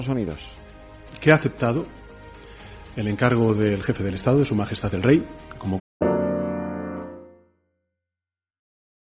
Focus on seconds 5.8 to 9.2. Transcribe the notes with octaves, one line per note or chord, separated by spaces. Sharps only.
F2 D3 F#3 A#3 D4